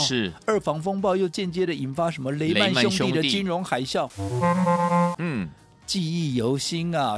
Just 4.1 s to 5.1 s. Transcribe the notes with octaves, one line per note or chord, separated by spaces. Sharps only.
G2
B2
F3
F#3
F3
F3
F3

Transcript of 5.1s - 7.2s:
嗯，记忆犹新啊！